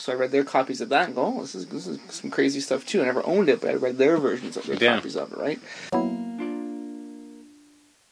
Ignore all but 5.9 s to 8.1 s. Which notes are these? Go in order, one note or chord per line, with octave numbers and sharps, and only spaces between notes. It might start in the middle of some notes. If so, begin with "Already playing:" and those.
F#3 A#3 B3 E4
D4 F4 D5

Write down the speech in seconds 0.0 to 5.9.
So I read their copies of that and go, "Oh, this is this is some crazy stuff too." I never owned it, but I read their versions of their Yeah. copies of it, right?